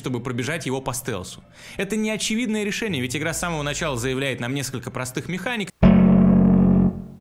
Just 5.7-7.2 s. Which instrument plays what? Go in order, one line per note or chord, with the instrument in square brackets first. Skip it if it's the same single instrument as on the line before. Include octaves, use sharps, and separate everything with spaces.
[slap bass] F#1 F#3 A3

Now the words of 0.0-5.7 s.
чтобы пробежать его по стелсу? Это не очевидное решение, ведь игра с самого начала заявляет нам несколько простых механик,